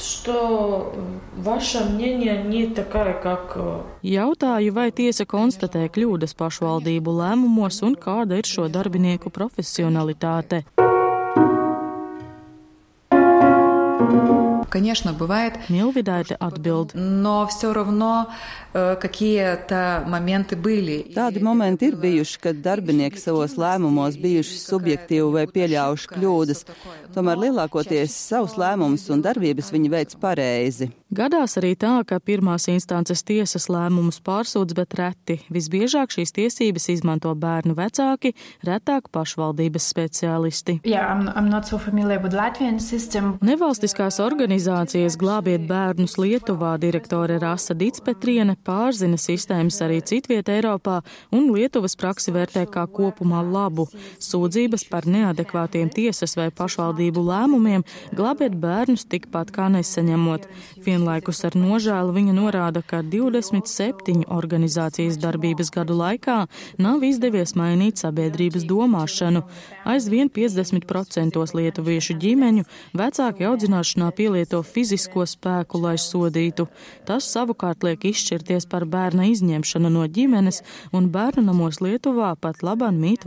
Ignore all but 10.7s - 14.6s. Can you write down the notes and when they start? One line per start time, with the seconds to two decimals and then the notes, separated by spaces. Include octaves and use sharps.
10.78 F#4 A#4
11.36 D#4 F#4
13.12 C#4 F4
13.40 C#4 F4
14.00 A#3
14.14 A#3
14.29 A#3 C#4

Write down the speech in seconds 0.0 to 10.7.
что ваше мнение не такое, как... Jautāju, vai tiesa konstatē kļūdas pašvaldību lēmumos un kāda ir šo darbinieku profesionalitāte.